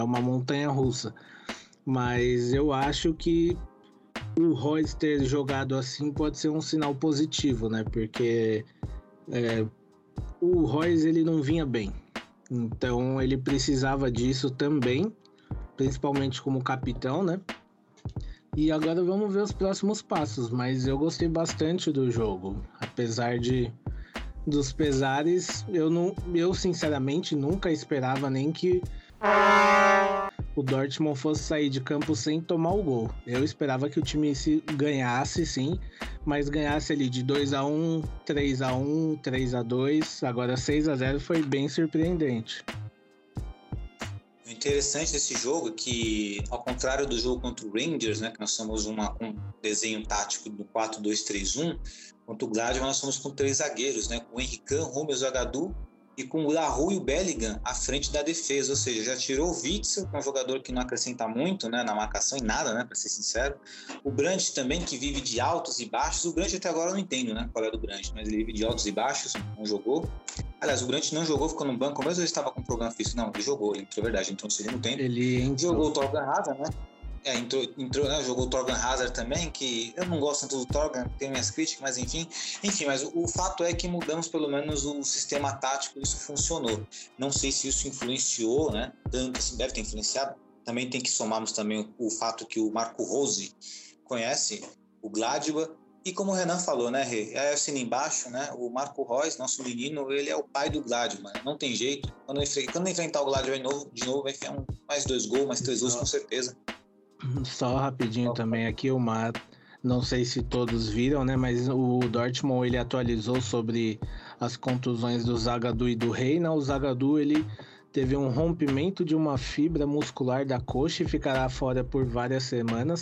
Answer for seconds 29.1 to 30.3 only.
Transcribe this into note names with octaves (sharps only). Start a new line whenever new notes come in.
G3 G#3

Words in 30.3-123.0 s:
o Dortmund fosse sair de campo sem tomar o gol. Eu esperava que o time se ganhasse, sim, mas ganhasse ali de 2 a 1, 3 a 1, 3 a 2, agora 6 a 0 foi bem surpreendente. O interessante desse jogo é que, ao contrário do jogo contra o Rangers, né, que nós somos uma, um desenho tático do 4-2-3-1, contra o Gladbach nós somos com três zagueiros, né, com o Henrican, Rúmel Zagadou e com o Larru e o Bellingham à frente da defesa, ou seja, já tirou o Witzel, que é um jogador que não acrescenta muito né, na marcação e nada, né, para ser sincero. O Brandt também, que vive de altos e baixos. O Brandt até agora eu não entendo né, qual é do Brandt, mas ele vive de altos e baixos, não jogou. Aliás, o Brandt não jogou, ficou no banco, mas ele estava com problema físico. Não, ele jogou, ele entrou, verdade, entrou no segundo tempo. Ele entrou. Jogou o Torgan Hazard, né? É, entrou, entrou né, jogou o Torgan Hazard também, que eu não gosto tanto do Torgan, tenho minhas críticas, mas enfim. Enfim, mas o, o, fato é que mudamos pelo menos o sistema tático, isso funcionou. Não sei se isso influenciou, né? Tanto assim, deve ter influenciado. Também tem que somarmos também o, o fato que o Marco Rose conhece o Gladbach, e como o Renan falou, né, Rê? É assim embaixo, né? O Marco Reus, nosso menino, ele é o pai do Gladbach. Não tem jeito. Quando, quando enfrentar o Gladbach de novo, de novo vai enfiar um, mais dois gols, mais três gols, com certeza. Só rapidinho também aqui, uma não sei se todos viram, né? Mas o Dortmund ele atualizou sobre as contusões do Zagadou e do Reina. O Zagadou ele teve um rompimento de uma fibra muscular da coxa e ficará fora por várias semanas,